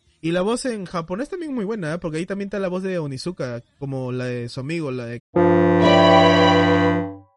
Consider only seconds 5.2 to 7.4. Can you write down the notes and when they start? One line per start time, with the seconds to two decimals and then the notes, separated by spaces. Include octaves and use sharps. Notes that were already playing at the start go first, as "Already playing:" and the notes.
5.36 G2 F3
5.82 E4 B4 C#5 D5 G5 B5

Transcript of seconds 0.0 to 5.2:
Y la voz en japonés también muy buena, ¿eh? porque ahí también está la voz de Onizuka, como la de su amigo, la de